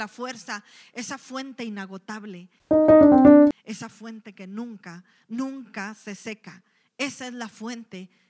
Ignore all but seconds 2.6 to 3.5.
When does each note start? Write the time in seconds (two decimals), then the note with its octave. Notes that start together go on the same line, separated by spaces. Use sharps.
2.71 D#4
2.88 D#4
3.01 D4
3.12 C4
3.25 D4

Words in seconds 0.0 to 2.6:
la fuerza, esa fuente inagotable,